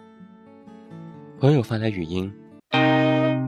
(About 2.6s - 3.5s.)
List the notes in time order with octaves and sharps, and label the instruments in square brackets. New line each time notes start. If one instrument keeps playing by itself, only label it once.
[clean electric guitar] C3 [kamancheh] D#4 D#5 [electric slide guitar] A#4 G5